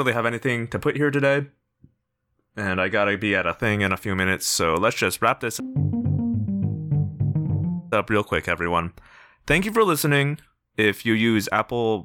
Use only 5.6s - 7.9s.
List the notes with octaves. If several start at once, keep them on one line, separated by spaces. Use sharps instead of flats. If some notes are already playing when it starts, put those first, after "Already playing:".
Already playing: C4
G2 D3
A#3
G2 D3 C4
A#3
G#2 G#3
G3
G#2 D#3
G2 D3
G#2 D3
D#3
F3
G2 D3 D#3
F3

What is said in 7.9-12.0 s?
up real quick, everyone. Thank you for listening. If you use Apple